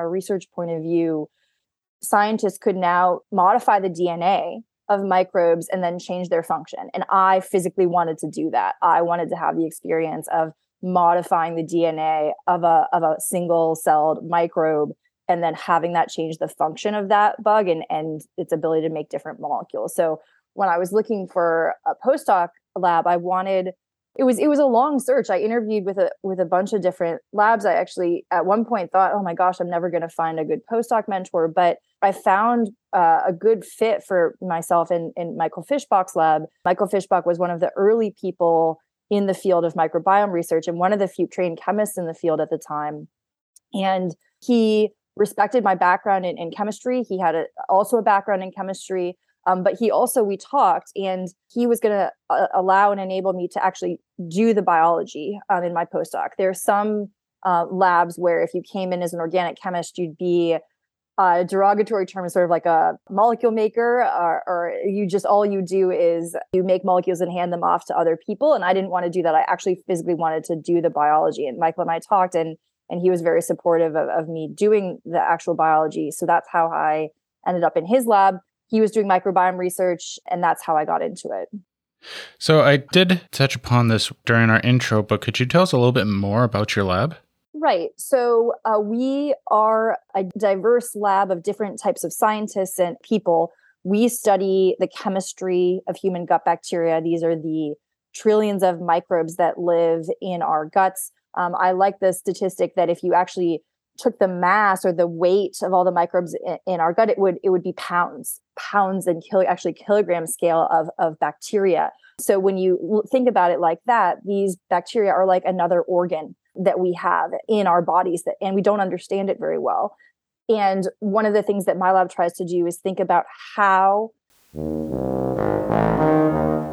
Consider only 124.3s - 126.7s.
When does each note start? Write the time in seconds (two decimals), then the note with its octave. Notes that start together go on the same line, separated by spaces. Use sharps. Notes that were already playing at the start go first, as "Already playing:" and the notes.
124.55 D#2
124.88 C2
125.36 G#1
125.69 A1
125.98 D#3
126.31 D#2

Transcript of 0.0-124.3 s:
a research point of view, scientists could now modify the DNA of microbes and then change their function. And I physically wanted to do that. I wanted to have the experience of modifying the DNA of a of a single celled microbe and then having that change the function of that bug and and its ability to make different molecules. So when I was looking for a postdoc lab, I wanted it was it was a long search. I interviewed with a with a bunch of different labs. I actually at one point thought, "Oh my gosh, I'm never going to find a good postdoc mentor." But I found uh, a good fit for myself in in Michael Fishbach's lab. Michael Fishbach was one of the early people in the field of microbiome research and one of the few trained chemists in the field at the time. And he respected my background in, in chemistry. He had a, also a background in chemistry. Um, but he also, we talked and he was going to uh, allow and enable me to actually do the biology um, in my postdoc. There are some uh, labs where if you came in as an organic chemist, you'd be uh, derogatory term is sort of like a molecule maker or, or, you just all you do is you make molecules and hand them off to other people and i didn't want to do that. I actually physically wanted to do the biology and michael and i talked and and he was very supportive of, of me doing the actual biology. So that's how i ended up in his lab he was doing microbiome research and that's how i got into it so i did touch upon this during our intro but could you tell us a little bit more about your lab Right. So uh, we are a diverse lab of different types of scientists and people. We study the chemistry of human gut bacteria. These are the trillions of microbes that live in our guts. Um, I like the statistic that if you actually took the mass or the weight of all the microbes in, in our gut, it would it would be pounds, pounds and kilo, actually kilogram scale of of bacteria. So when you think about it like that, these bacteria are like another organ that we have in our bodies that and we don't understand it very well and one of the things that my lab tries to do is think about how